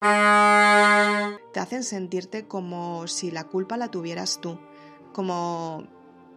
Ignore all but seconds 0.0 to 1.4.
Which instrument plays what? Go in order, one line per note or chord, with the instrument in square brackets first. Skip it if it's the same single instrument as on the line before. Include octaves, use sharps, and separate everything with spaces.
[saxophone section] G#3